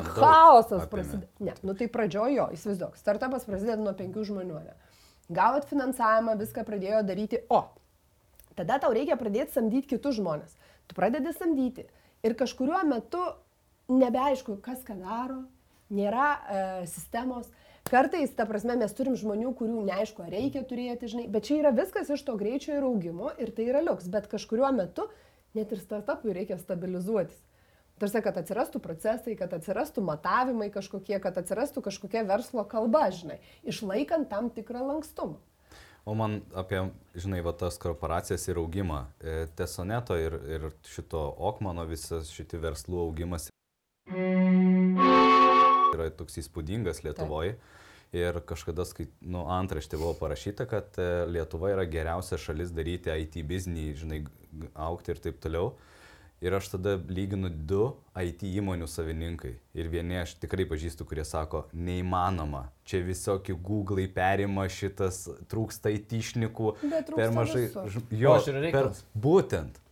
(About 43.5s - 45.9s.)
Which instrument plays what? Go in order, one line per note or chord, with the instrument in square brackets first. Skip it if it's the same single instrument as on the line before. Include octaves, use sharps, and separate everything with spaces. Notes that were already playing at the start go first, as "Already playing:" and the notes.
[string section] F#3
[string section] C4 F#4 A4 [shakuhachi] C#6